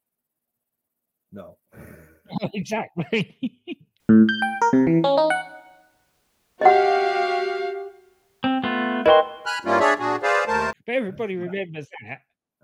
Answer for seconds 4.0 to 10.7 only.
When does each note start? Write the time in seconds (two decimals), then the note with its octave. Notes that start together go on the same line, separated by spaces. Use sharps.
4.09 A2
4.29 G6
4.42 G5
4.62 A#4
4.73 C3
4.87 E3
5.04 C#4
5.17 D#4
5.30 F#5
6.61 F#4 G4 D#5 F5 F#5
8.44 C4
8.64 A3 B3 F4
9.06 E4 F#4 A#4 B4 D#5 G5 C6
9.46 G#5 B5 F6 F#6
9.65 G2 G3 A#3 C#4 E4 F4
9.80 D4 G#4 C#5 D5 E5
9.99 A#2 D4 F#4 G#4
10.23 G#4 B4 C5 D5 F5
10.47 D#2 A3 A#4 C5 A5